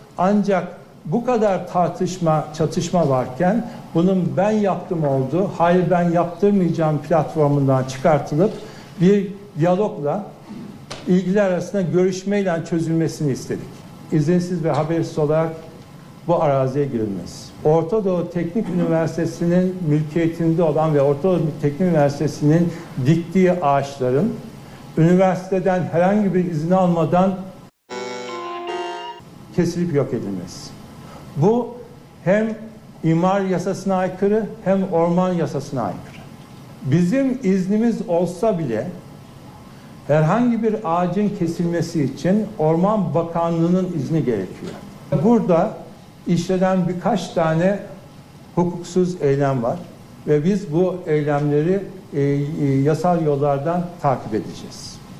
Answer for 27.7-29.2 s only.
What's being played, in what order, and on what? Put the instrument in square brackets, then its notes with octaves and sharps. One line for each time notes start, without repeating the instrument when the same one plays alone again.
[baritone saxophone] B2 [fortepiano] G3
[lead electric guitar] C3 C6 [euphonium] F4
[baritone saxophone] F3 [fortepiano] F#4 G#4 [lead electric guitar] A#5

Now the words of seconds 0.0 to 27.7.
ancak bu kadar tartışma, çatışma varken bunun ben yaptım oldu, hayır ben yaptırmayacağım platformundan çıkartılıp bir diyalogla ilgiler arasında görüşmeyle çözülmesini istedik. İzinsiz ve habersiz olarak bu araziye girilmez. Orta Doğu Teknik Üniversitesi'nin mülkiyetinde olan ve Orta Doğu Teknik Üniversitesi'nin diktiği ağaçların üniversiteden herhangi bir izin almadan